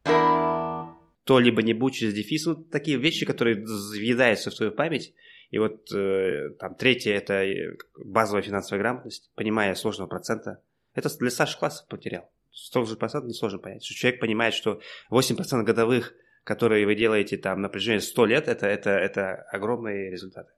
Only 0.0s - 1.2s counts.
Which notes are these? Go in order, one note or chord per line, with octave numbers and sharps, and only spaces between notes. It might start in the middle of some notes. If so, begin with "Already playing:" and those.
E2 D4 E4 A#4